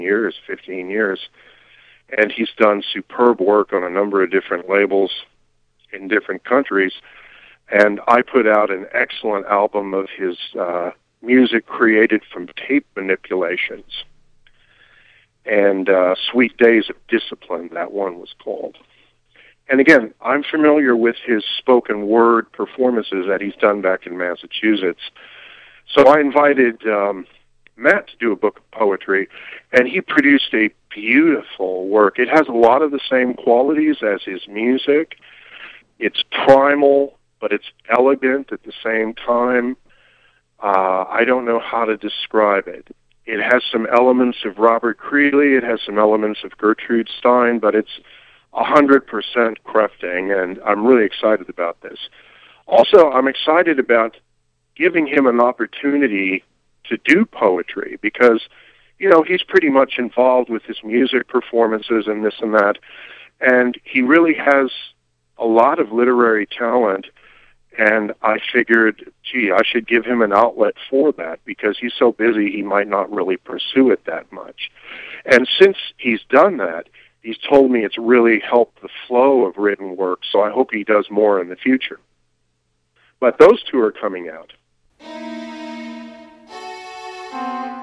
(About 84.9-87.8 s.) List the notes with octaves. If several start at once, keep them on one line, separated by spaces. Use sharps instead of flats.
A#3 D#4 E4
F#4 A4
B3 C4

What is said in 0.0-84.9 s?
years, fifteen years, and he's done superb work on a number of different labels in different countries. And I put out an excellent album of his uh, music created from tape manipulations. And uh, Sweet Days of Discipline, that one was called. And again, I'm familiar with his spoken word performances that he's done back in Massachusetts. So I invited um, Matt to do a book of poetry, and he produced a beautiful work. It has a lot of the same qualities as his music. It's primal, but it's elegant at the same time. Uh, I don't know how to describe it. It has some elements of Robert Creeley. It has some elements of Gertrude Stein, but it's a hundred percent Krefting, and I'm really excited about this. Also, I'm excited about giving him an opportunity to do poetry because, you know, he's pretty much involved with his music performances and this and that, and he really has a lot of literary talent. And I figured, gee, I should give him an outlet for that because he's so busy he might not really pursue it that much. And since he's done that, he's told me it's really helped the flow of written work, so I hope he does more in the future. But those two are coming out.